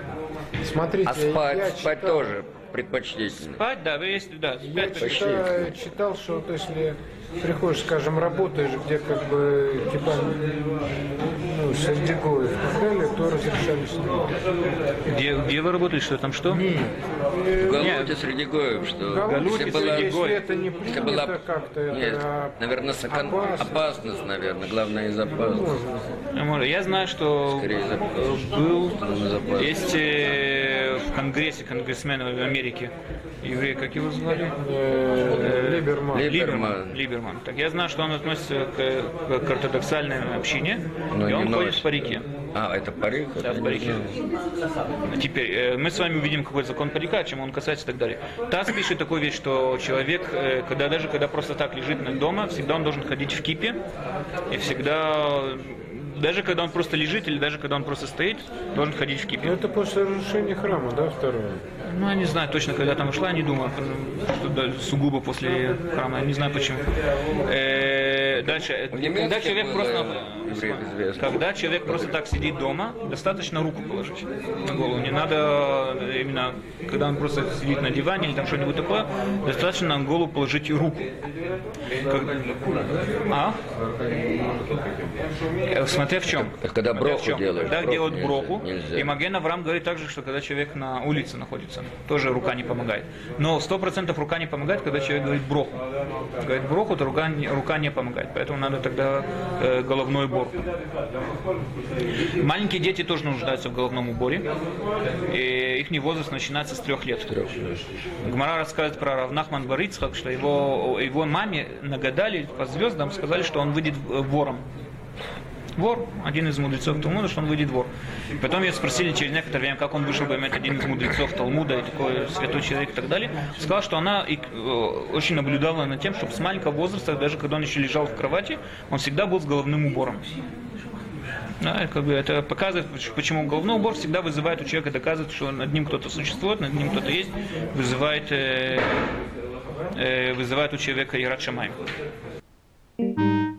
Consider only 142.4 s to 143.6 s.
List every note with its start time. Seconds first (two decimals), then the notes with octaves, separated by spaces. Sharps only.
142.99 G3 A#3
143.17 G#2 G3 D#4